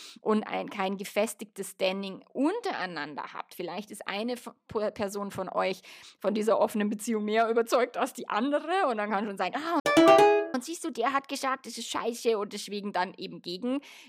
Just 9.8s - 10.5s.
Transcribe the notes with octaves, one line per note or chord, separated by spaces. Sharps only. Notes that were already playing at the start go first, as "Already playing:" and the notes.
D5
E4
G4
G#4